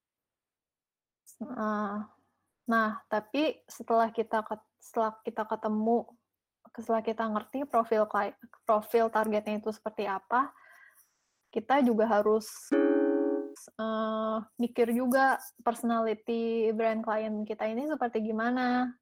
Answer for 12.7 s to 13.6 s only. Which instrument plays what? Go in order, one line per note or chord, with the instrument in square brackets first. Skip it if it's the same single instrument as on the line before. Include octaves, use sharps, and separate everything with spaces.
[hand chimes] C#4 D4 E4 G#4 C#5